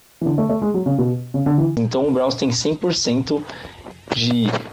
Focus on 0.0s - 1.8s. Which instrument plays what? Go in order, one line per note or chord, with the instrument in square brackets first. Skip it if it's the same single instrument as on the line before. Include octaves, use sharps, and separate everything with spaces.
[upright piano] E3
D3
A3
A3
G#3
F#3
C#3
B2
C#3
D3
E3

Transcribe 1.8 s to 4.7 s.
Então o Browns tem 100% de